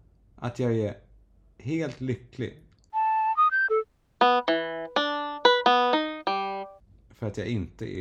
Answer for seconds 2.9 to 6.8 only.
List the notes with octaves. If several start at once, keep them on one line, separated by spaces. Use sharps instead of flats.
A5
D#6
G6
A4
B3
E3
D4
B4
B3
D#4
G3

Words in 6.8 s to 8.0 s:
för att jag inte